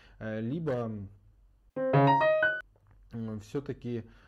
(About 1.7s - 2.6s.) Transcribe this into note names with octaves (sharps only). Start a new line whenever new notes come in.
C4
C#3
A#5
D#5
F#6